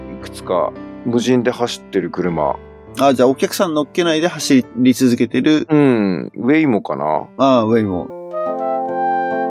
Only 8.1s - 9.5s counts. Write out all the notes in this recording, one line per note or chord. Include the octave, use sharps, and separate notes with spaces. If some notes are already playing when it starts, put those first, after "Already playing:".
Already playing: F3
D#5
A3 C4
E5
F3 G5
A3 C4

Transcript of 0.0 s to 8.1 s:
いくつか無人で走ってる車。あ、じゃあお客さん乗っけないで走り続けてる、うん、ウェイモかなああ、ウェイも。